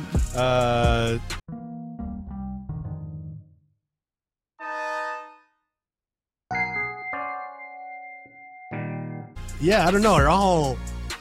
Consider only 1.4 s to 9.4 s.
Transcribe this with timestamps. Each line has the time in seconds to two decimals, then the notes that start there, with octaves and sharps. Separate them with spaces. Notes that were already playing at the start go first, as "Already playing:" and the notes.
1.48 E3 A#3
1.99 E1 C#2 G3 A#3
2.26 C2 F#3 G3
2.69 E1 A#1 D3 D#3
2.84 F2 G#2 D3 D#3
4.61 D#4 B4 D#5 A5 D#6
6.51 B1 A#4 F#5 G#5 C7
6.76 G#4
7.13 C#4 C5 D5
8.71 A#2 D#3 G3